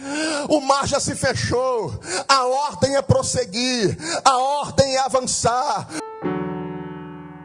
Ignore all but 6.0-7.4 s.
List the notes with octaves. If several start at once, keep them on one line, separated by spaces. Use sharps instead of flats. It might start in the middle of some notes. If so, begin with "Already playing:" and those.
Already playing: A4
E2 D3 F#3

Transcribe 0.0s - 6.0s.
o mar já se fechou, a ordem é prosseguir, a ordem é avançar.